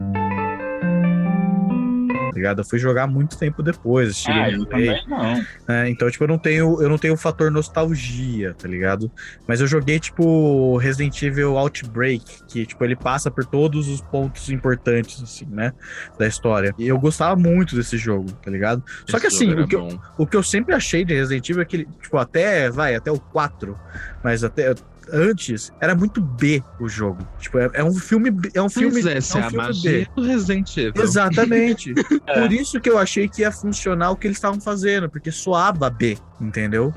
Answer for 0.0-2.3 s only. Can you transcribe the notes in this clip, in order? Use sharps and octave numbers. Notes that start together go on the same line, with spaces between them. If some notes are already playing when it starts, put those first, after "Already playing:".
Already playing: G2
A4
B4
D4 A4
C5
F3 C5
D5
G3
B3
B4
C3 C5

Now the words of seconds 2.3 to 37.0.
ligado? Eu fui jogar muito tempo depois, Ah, eu também não. né? Então, tipo, eu não tenho eu não tenho o fator nostalgia, tá ligado? Mas eu joguei, tipo, Resident Evil Outbreak, que, tipo, ele passa por todos os pontos importantes, assim, né? Da história. E eu gostava muito desse jogo, tá ligado? Só que, assim, o que, eu, o que eu sempre achei de Resident Evil é que, ele, tipo, até, vai, até o 4, mas até antes, era muito B o jogo. Tipo, é, é um filme, B- é um filme, essa é é um a filme magia B. do Resident Evil. Exatamente. Por isso que eu achei que ia funcionar o que eles estavam fazendo, porque soava B, entendeu?